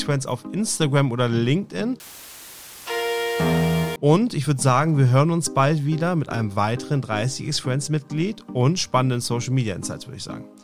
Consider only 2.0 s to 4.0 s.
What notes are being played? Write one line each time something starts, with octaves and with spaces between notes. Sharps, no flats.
F4 A#4
E2